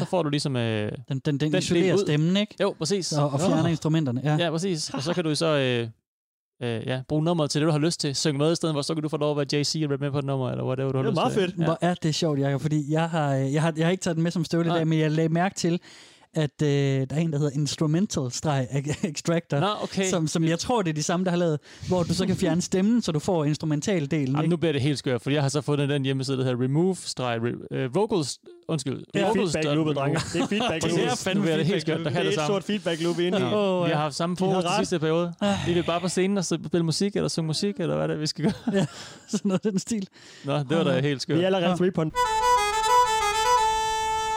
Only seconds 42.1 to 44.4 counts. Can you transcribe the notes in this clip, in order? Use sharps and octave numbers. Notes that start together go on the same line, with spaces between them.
B4
A4
B4
G#4
A4
A4
B4
A4
G#4
A4
B4
A4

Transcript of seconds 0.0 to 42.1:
Så får du ligesom... Øh, Den, den, den Den isolerer ud. stemmen, ikke? jo, præcis. Og, og fjerner instrumenterne. Ja. Ja, præcis. Og så kan du så øh, øh, ja, bruge nummeret til det, du har lyst til. Synge med i stedet, hvor så kan du få lov at være JC og rappe med på et nummer, eller whatever du har Det er lyst meget til. fedt. Ja. Hvor er det sjovt, Jacob, fordi jeg har, øh, jeg har, jeg har ikke taget den med som støvle i dag, men jeg lagde mærke til, at øh, der er en, der hedder Instrumental-Extractor, Nå, okay. som, som jeg tror, det er de samme, der har lavet, hvor du så kan fjerne stemmen, så du får instrumentaldelen. Jamen, ikke? nu bliver det helt skørt, for jeg har så fundet den hjemmeside, der hedder remove-vocals... Undskyld. Det er vocals feedback loopet, drenge. Det er feedback Det er fandme det helt skørt, der kan Det er det et samme. stort feedback loop inde i. Åh, Vi ja. har haft samme De fokus ret. sidste periode. Vi vil bare på scenen og så spille musik, eller synge musik, eller hvad er det, vi skal gøre? Sådan noget den stil. Nå, det var da helt skørt. Vi er allerede 3.0.